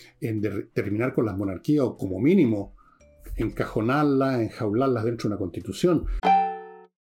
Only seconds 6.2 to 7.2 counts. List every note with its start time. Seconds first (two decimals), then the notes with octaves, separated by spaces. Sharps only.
6.23 F#3 A4 G5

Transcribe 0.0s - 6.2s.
en terminar con las monarquías o como mínimo encajonarlas, enjaularlas dentro de una constitución,